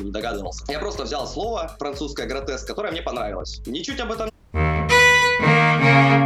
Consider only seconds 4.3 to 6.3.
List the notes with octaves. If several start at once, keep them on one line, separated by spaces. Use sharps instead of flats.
D#2
B4
D#3 A#3
C#3 A#3